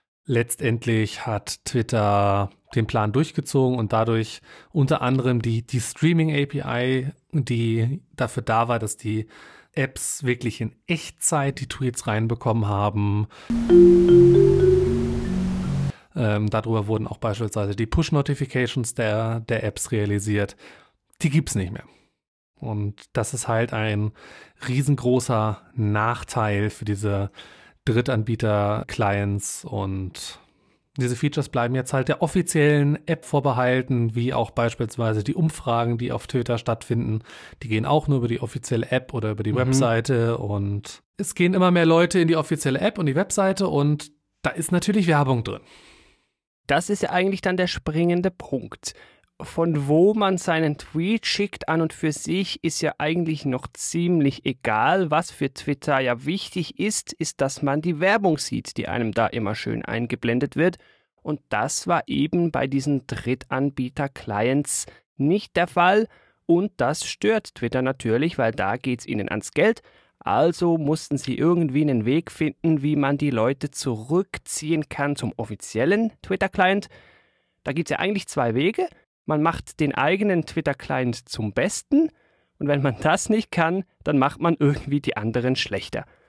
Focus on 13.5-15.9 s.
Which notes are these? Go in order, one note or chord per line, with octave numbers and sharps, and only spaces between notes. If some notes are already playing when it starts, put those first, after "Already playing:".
Already playing: A#3
F#3 F4
C#3 F4
G4
F2
F#4
A#3
F#3
C#3